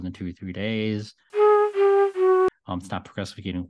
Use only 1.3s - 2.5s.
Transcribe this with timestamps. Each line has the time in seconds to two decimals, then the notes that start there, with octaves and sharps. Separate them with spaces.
1.35 G#4
1.75 G4
2.16 F#4